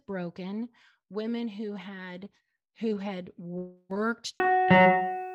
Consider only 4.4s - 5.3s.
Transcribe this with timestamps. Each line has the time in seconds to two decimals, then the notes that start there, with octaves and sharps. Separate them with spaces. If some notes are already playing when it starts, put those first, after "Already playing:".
Already playing: F#4
4.71 F#3